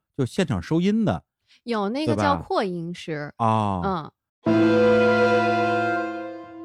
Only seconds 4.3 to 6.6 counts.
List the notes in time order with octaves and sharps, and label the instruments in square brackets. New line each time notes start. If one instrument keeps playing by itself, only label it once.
[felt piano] A2 [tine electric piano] E4 [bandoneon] F4 C5 F5 [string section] B4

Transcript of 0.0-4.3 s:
就现场收音的。有那个叫扩音师，哦，嗯。